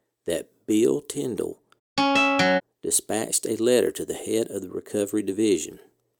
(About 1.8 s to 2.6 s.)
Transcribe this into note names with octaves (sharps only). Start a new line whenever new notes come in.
C#4
E5
F#3